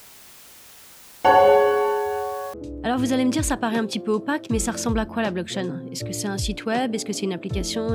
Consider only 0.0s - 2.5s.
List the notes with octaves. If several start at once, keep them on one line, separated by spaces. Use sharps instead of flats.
G#4 C#5 F#5 A5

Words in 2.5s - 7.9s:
Alors vous allez me dire, ça paraît un petit peu opaque, mais ça ressemble à quoi la blockchain? Est-ce que c'est un site web? Est-ce que c'est une application?